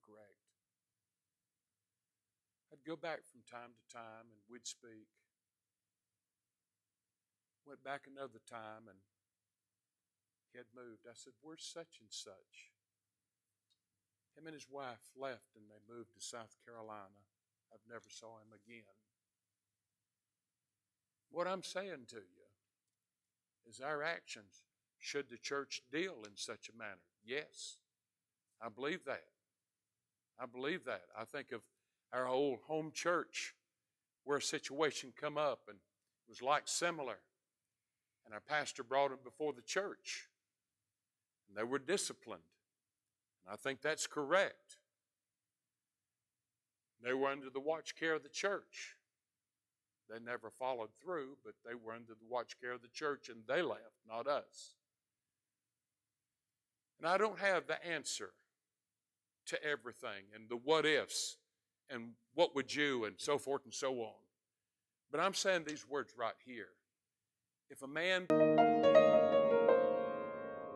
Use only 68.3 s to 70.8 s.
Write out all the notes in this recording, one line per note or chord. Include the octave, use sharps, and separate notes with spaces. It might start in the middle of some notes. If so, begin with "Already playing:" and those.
Already playing: D#3 A#3 D#4 D#5
D#5
F5
C#5
D#5
D#5
C#5
A#4
C5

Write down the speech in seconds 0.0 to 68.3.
correct. I'd go back from time to time and we'd speak. Went back another time and he had moved. I said, Where's such and such? Him and his wife left and they moved to South Carolina. I've never saw him again. What I'm saying to you is our actions should the church deal in such a manner? Yes, I believe that. I believe that. I think of our old home church where a situation come up and it was like similar. And our pastor brought them before the church. And they were disciplined. And I think that's correct. They were under the watch care of the church. They never followed through, but they were under the watch care of the church and they left, not us. And I don't have the answer to everything and the what ifs and what would you and so forth and so on. But I'm saying these words right here. If a man